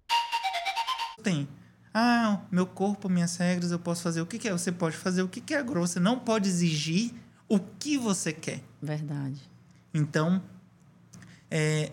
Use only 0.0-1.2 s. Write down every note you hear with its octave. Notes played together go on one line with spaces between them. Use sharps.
A#5
A#5
G5
F5
G5
A#5
C6
A#5